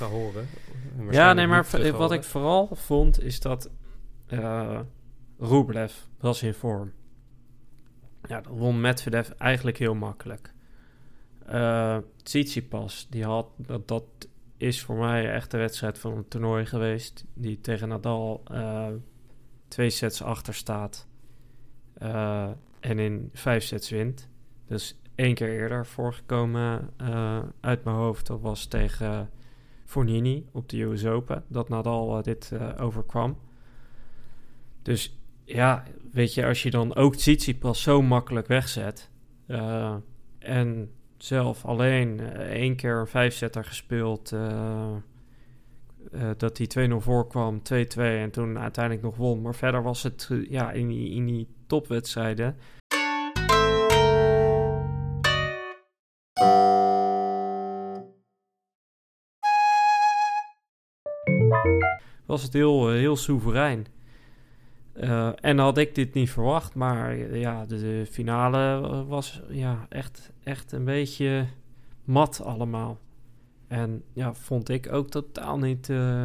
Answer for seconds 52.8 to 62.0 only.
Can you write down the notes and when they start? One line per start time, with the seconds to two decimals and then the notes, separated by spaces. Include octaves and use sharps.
52.91 D4 C#5
53.36 G#1 F#4
53.49 A3 C4 E5
53.90 F#1 C#2 A#4 G5
55.24 F#4 D5 D#5
56.37 G2 F#5
59.43 G#5
61.06 D5
61.27 D3 F#3 C5 C#7
61.39 A#2 A4
61.51 C#5 E5 B5 C6 D#6 A6
61.64 F2 E4 A#4 C#7
61.81 E5 F#5 F6 C7